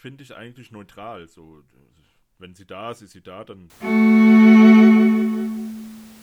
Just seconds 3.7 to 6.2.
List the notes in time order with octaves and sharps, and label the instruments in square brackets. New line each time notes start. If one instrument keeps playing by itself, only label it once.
[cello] A3 F#4